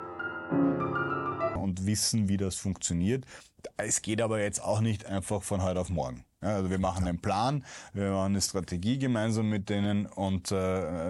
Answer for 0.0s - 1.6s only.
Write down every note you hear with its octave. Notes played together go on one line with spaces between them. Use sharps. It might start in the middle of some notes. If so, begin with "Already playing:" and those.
Already playing: F2 E6
F6
F2 C#3 F3 C#4
D6
F6
E6
D6
E5